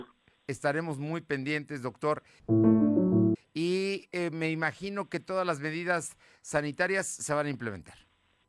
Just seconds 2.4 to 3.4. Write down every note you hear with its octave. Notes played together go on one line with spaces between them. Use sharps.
A2
A3
D4
F#3
A2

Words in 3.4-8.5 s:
y eh, me imagino que todas las medidas sanitarias se van a implementar.